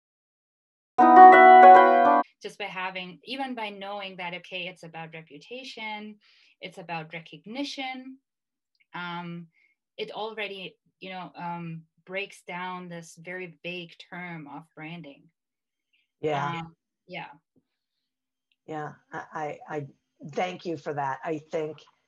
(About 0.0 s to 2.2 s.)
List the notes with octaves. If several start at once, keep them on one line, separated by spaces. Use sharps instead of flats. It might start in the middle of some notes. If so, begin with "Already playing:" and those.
B3 D#4 E4
F#4
E5 F#5
C#5 F#5 G#5
B4 F5 G5
D4